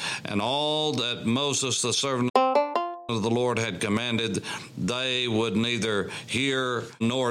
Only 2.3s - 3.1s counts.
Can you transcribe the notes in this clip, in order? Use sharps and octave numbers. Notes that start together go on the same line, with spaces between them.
C4
D4
F4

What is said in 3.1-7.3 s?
of the Lord, had commanded, they would neither hear nor